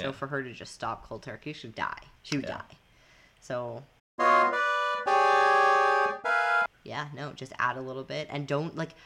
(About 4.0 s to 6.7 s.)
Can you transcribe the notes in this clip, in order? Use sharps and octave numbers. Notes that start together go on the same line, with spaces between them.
B3 F4 F#4 C#5 D#5 C6
B4 D5
G4 G#4 C#5 D5 G5 G#5
A#4 B4 E5 F5 G#5